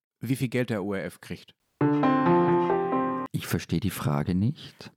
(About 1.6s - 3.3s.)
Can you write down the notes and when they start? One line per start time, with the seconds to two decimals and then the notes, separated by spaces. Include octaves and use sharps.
1.81 D3
2.03 C4
2.26 F3
2.48 F3
2.70 G4
2.92 C4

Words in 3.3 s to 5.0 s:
Ich verstehe die Frage nicht.